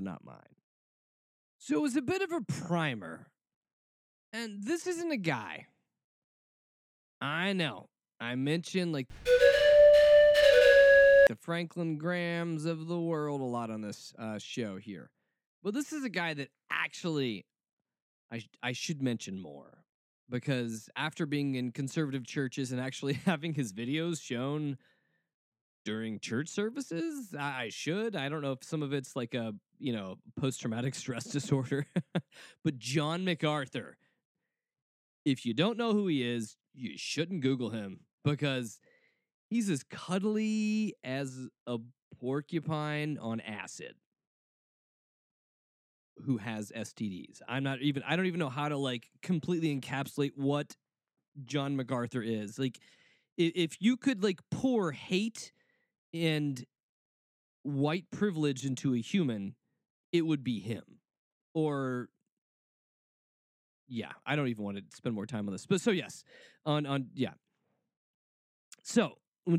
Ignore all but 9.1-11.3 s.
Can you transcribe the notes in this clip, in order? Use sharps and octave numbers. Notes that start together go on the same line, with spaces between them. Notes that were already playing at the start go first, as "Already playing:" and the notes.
B4
C#5
D5
D5
D5
C#5
B4
C#5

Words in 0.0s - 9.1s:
and not mine. So it was a bit of a primer. And this isn't a guy. I know. I mentioned like